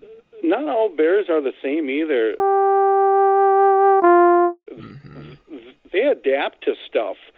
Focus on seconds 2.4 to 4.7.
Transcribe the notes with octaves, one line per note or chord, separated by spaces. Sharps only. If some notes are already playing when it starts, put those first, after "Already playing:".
Already playing: G4
F4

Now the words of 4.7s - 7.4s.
Mm-hmm. They adapt to stuff.